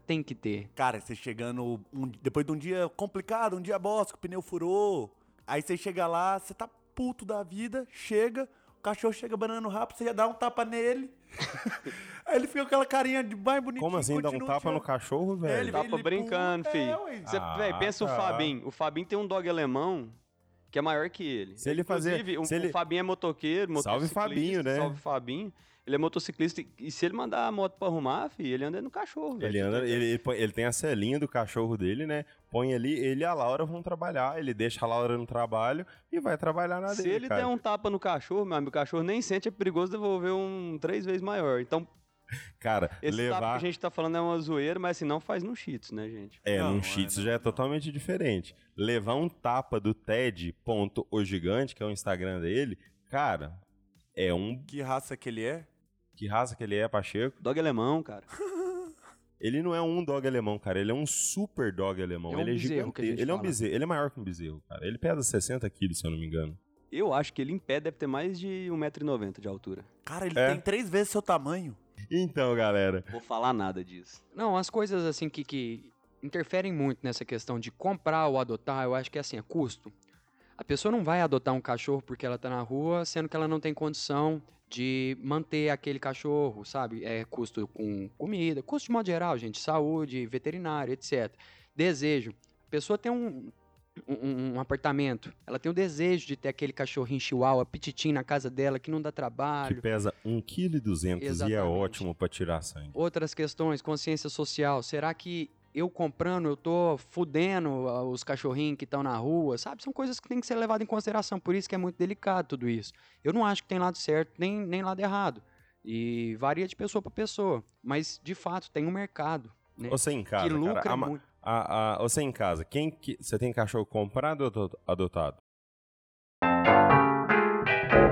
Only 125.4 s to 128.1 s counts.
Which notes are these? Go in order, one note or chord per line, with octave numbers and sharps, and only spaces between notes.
F2 C4 A5
G2 D3 B3 F4 C#5 F5
C#3 A3 G4
G#3 A3 F4 G4 G#4
G4 B4 D#5 E5 G5 G#5
G1 C#2 G#3 E4 G4 D#5